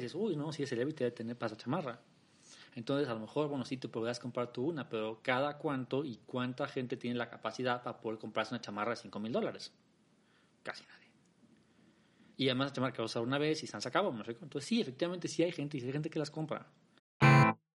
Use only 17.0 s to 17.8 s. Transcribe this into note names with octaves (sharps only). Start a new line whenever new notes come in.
A2 C#3 E3 A3 C4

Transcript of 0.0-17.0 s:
dices, uy, no, si es celebrity debe tener para esa chamarra. Entonces, a lo mejor, bueno, sí te podrías comprar tú una, pero cada cuánto y cuánta gente tiene la capacidad para poder comprarse una chamarra de 5 mil dólares. Casi nadie. Y además la chamarra que vas a usar una vez y se han. Entonces, sí, efectivamente, sí hay gente y sí hay gente que las compra.